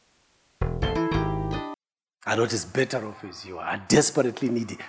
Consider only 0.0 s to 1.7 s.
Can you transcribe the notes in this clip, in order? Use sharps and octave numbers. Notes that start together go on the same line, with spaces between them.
E1
F1 A#1 F3 A4 C6
E3 E4
G#1 D#3 G4 A#5
D4 D#5 B5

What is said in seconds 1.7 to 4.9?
are not as better off as you are, are desperately needy.